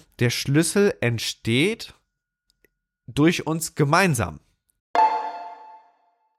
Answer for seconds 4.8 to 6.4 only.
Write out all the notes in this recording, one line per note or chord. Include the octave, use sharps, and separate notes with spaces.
F5 A5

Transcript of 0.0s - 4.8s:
der Schlüssel entsteht durch uns gemeinsam.